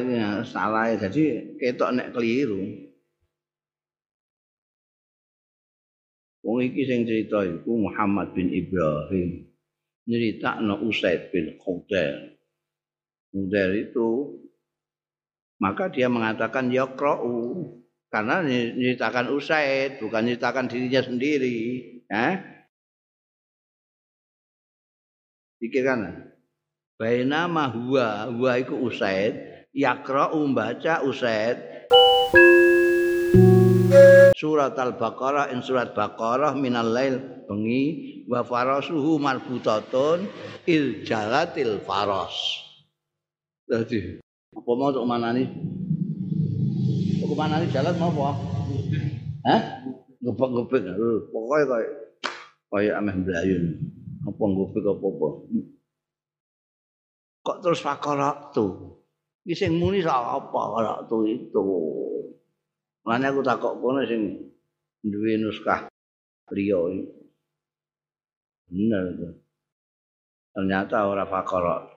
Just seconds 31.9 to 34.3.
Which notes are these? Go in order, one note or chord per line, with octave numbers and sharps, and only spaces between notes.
B4 G5 F#7
F4 C5 G#6 E7
A#2 F#3 F#4
C#5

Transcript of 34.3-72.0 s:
surat Al-Baqarah in surat Baqarah minal lail bengi wa farasuhu marbutatun il jalatil faras. Dadi apa mau? Untuk mana nih jalan mau apa? Hah? Gepek-gepek. Pokoknya kayak kayak ameh belayun. Apa gepek apa-apa. Kok terus fakorak tuh? Iki sing muni sapa ora tu itu. Mane aku takok kono sing duwe nuskah priyo. Bener itu. Ternyata ora fakara